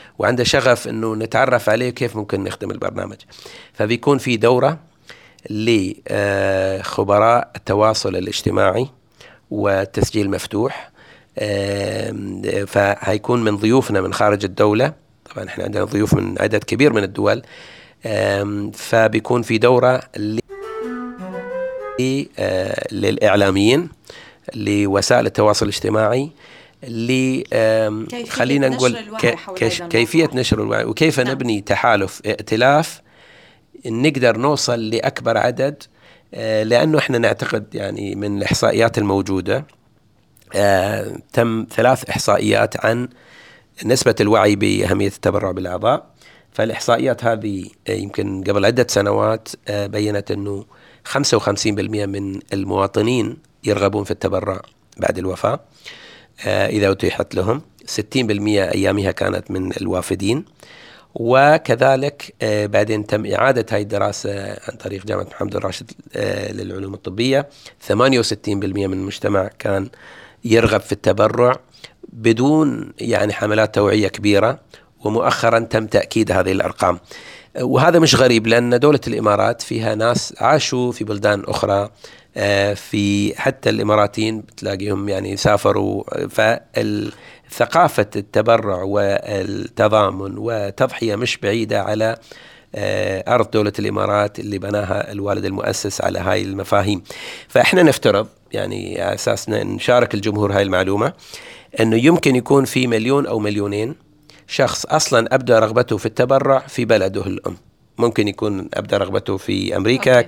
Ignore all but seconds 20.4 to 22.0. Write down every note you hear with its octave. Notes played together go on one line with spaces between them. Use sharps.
G4
A4
B3
F#3
B4
C5
G#4